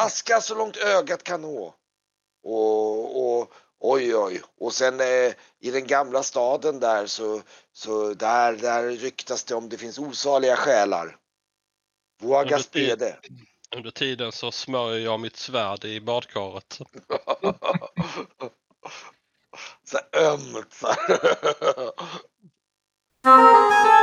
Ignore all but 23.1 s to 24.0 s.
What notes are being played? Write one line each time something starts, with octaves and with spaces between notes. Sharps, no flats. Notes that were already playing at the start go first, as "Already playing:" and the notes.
C4
A#4
G#4
G#5
A4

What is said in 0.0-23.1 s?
aska så långt ögat kan nå. Och, och oj oj. Och sen eh, i den gamla staden där så, så där, där ryktas det om det finns osaliga själar. Våga spede. Under tiden så smörjer jag mitt svärd i badkaret. så ömt så här.